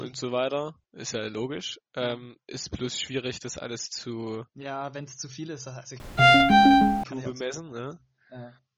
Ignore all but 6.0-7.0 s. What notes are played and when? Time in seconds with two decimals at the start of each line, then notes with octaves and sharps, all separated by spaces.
6.19 C3 F5
6.34 C#4
6.50 G#3 G5
6.65 C#4
6.81 G#3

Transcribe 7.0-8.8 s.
zu kann auch- bemessen, ne? Ja.